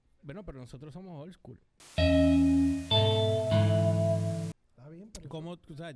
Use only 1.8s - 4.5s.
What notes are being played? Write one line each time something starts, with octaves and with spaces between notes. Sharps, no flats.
E2 C#4 D#5 E5
G#2 B2 A4 E5
G#2 D3 E3